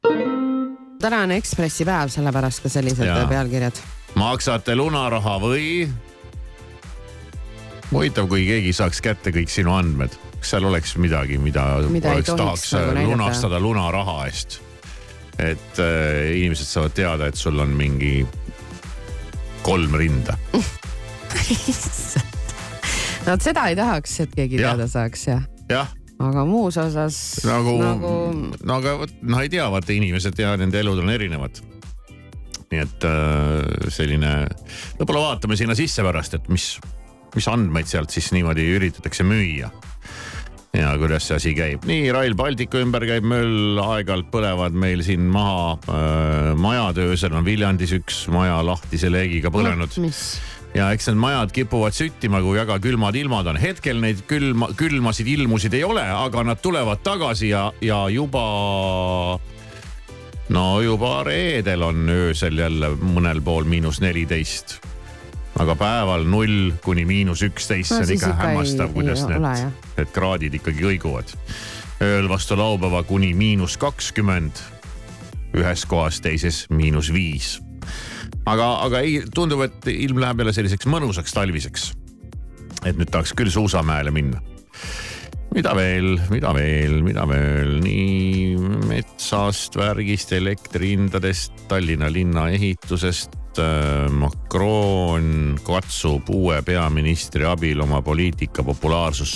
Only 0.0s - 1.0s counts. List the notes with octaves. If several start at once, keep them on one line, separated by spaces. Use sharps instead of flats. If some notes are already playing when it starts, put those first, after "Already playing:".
A#4
D#4
A3
B4
C4